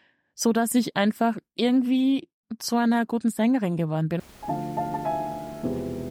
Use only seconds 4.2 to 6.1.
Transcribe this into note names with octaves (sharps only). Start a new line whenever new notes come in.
G#5
D2 D3 F3 F5 A5
F5 A5
A5
E5 G#5
E1 E2 C3 F3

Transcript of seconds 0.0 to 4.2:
so dass ich einfach irgendwie zu einer guten Sängerin geworden bin.